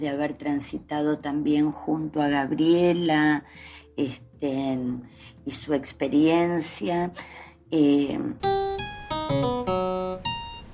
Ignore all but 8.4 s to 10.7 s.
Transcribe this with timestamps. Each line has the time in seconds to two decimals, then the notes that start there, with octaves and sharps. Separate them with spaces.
8.43 G4
8.79 G#5
9.11 D#4
9.29 C#3
9.43 B3
9.67 F#3
10.25 A#5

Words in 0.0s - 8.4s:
de haber transitado también junto a Gabriela, este, y su experiencia. Eh,